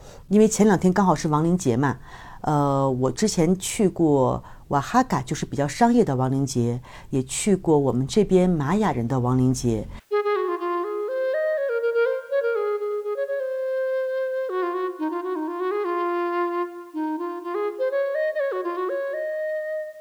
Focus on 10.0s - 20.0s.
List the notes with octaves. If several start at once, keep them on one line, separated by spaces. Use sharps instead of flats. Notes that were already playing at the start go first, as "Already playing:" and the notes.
G#4
G#4
F#4
F4
F4
G#4
C5
D#5
C#5
A#4
A#4
A#4
C5
C#5
A#4
G#4
G#4
G#4
C#5
C#5
C5
F#4
F4
F#4
D#4
F4
F#4
D#4
F4
F#4
G#4
F4
D#4
F4
F4
G#4
C5
C#5
D#5
D#5
C#5
F#4
F4
F#4
C#5
D#5